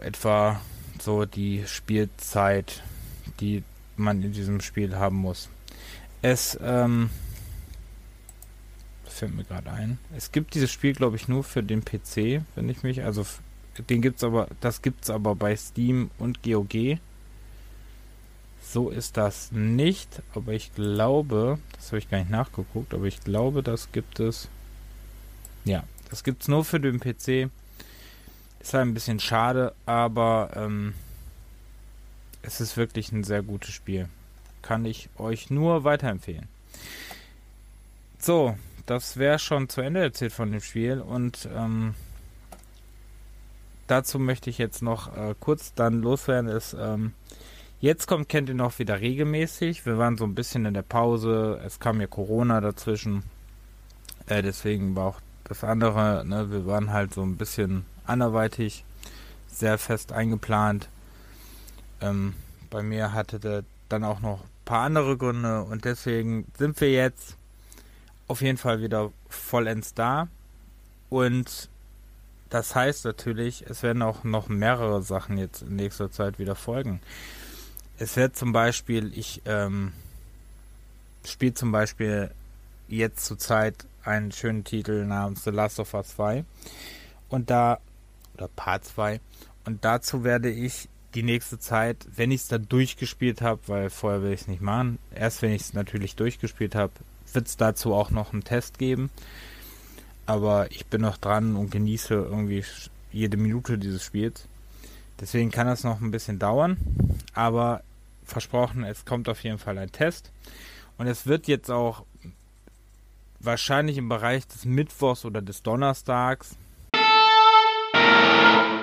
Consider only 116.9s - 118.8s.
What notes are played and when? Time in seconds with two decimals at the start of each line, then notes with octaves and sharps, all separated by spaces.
116.94 A4
117.95 A2 A#4